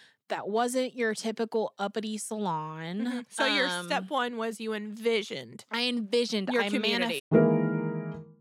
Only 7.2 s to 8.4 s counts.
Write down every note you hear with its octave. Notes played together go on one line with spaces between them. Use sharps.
D#3 E3 G#3 A#3 E4 A#4